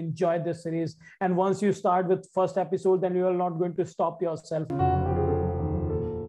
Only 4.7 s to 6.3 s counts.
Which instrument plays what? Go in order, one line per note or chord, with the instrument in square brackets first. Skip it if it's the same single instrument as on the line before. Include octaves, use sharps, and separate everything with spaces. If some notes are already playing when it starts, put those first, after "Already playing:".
Already playing: [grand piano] C#3 F4
F1 F#4
F3 F#4
G4
F3
G#4
C#3 A4
F3
D#2
F3
A#2 A4